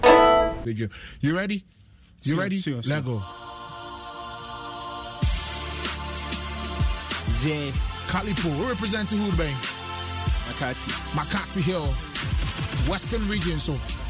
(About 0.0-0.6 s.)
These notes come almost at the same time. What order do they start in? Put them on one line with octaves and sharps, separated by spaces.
B3 A3 E4